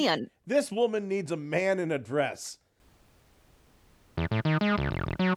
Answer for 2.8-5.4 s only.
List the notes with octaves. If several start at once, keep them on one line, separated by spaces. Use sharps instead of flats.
E2
A2
D#3
G#3
C#2
F1
E1
F#3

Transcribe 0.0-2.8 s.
the un- This woman needs a man in a dress.